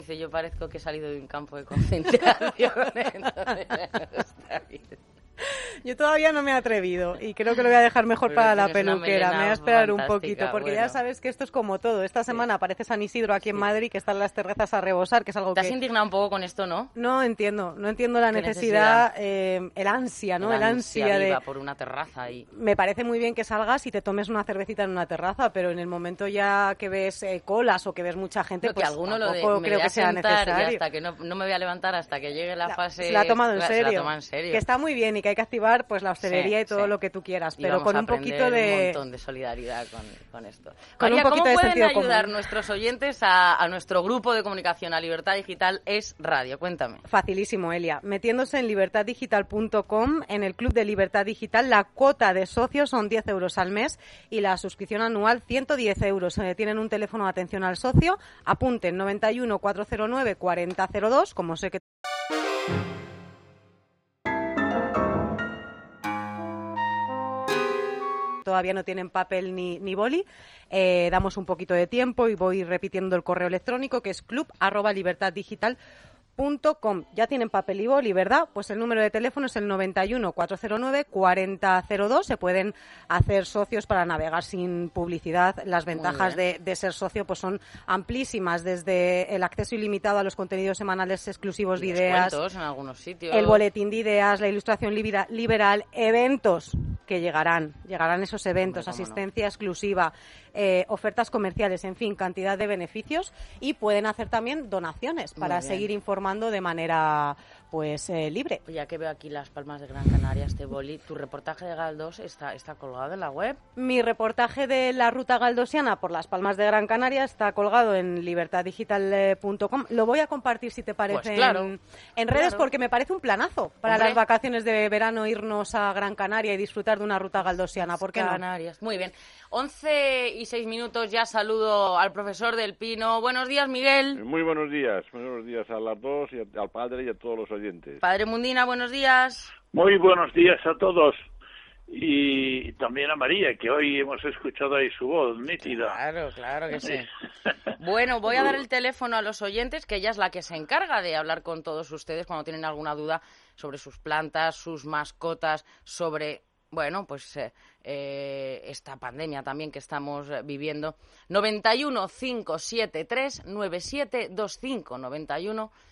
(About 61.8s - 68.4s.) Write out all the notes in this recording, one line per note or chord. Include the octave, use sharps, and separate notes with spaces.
D5 F#5
D#4 A#4 C#5 D#5 F5 F#5
G4 C5 E5 D#7
G2 C#3 F3
C2 E4 A5 G#6 B6 C7
F#2 G#3 C#4 E5 E6 A6
B1 A#3 C5 F5
D#1 C2 C5 D#5 C#6 E6
G#1 D2 E3
F6 A#6
G#2 G#5
E4
A#5
C4
B3 G4 G#4
C#6